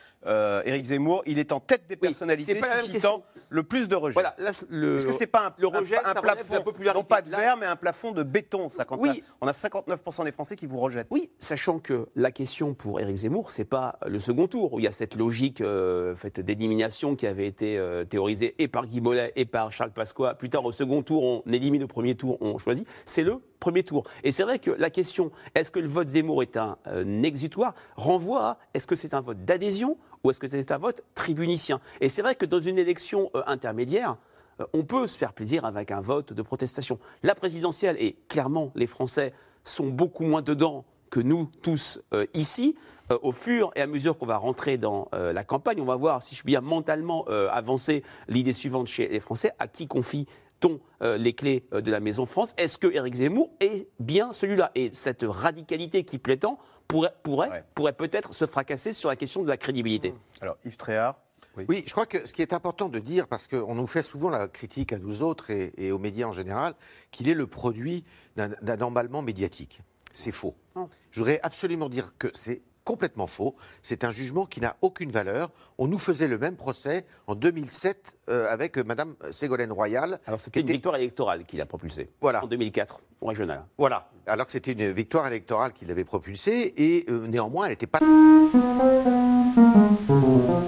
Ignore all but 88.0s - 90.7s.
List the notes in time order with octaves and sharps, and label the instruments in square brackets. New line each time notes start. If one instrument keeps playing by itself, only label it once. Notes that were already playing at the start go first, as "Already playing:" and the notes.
[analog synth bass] D#4
B3
C4
B3
A#3
G#3
C#3
C3
B2
F3